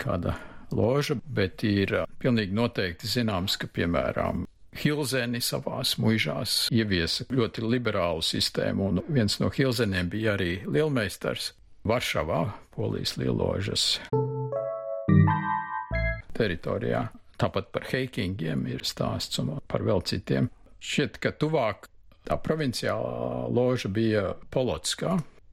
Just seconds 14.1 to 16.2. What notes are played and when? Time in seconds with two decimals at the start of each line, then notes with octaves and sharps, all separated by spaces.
14.12 C3 A4
14.52 C#5 E5
15.08 G2 D#3 G3 D6 A#6 B6
15.27 A5 B5 C6 D6 G6 A#6
15.91 A1 E5 G#6 C7